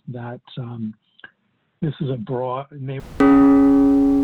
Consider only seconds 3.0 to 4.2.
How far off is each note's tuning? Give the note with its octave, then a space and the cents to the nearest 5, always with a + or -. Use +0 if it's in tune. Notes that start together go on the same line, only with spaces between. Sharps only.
C#4 +0 G#4 +0